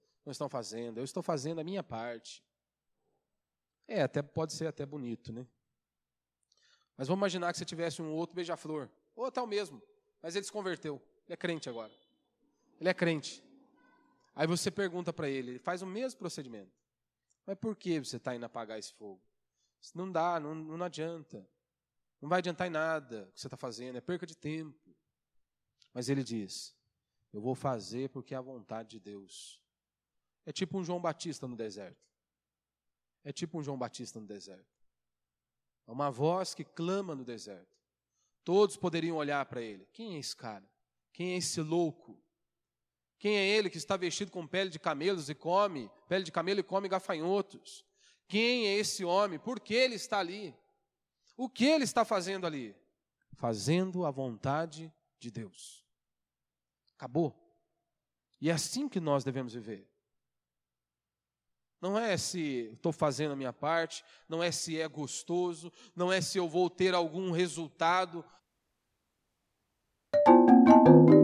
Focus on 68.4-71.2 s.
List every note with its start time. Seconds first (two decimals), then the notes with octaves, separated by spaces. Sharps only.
70.14 D5
70.26 B3 E4 F4 C5 G#5 A5
70.48 A#3 C4 F#5
70.66 B3 E4 D#5 G#5 A5
70.86 D#3 B3 C4 F4 B4 C5
71.08 D#4 G4 D5